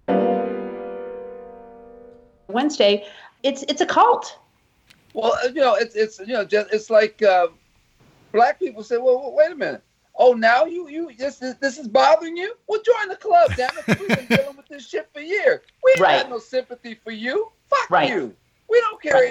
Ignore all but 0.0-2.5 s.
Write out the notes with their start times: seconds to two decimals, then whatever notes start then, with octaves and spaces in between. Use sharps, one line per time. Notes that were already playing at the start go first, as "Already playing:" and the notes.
0.08 G3 A#3 B3 F4 F5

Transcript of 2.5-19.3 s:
wednesday it's it's a cult Well, uh, you know, it's it's you know, just it's like uh, black people say, well, wait a minute. Oh, now you you this is this is bothering you? Well, join the club, damn it. We've been dealing with this shit for years. We ain't Right. got no sympathy for you. Fuck Right. you. We don't care Right.